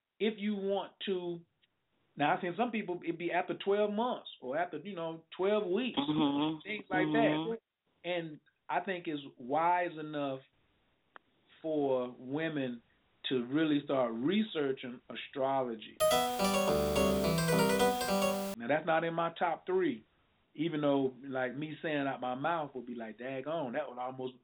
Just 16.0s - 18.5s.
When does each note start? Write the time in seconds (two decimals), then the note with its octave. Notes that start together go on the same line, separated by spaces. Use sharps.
16.01 D#5
16.11 B3 E5
16.39 G3
16.45 D5
16.54 C#5
16.68 D2
16.96 C2 C#5
17.24 E3
17.38 C5
17.48 C2 B4
17.59 A#4
17.69 B4
17.80 B3 B4
18.01 C5
18.08 G3
18.22 C#5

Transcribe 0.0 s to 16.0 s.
if you want to, now I've seen some people it'd be after twelve months or after you know twelve weeks, Mhm. things like Mhm. that. And I think is wise enough for women to really start researching astrology.